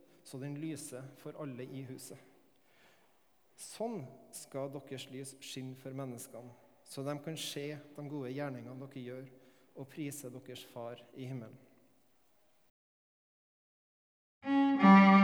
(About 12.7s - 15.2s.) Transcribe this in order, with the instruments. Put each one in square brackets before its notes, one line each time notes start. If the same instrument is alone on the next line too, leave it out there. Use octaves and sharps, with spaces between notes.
[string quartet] C#4
G3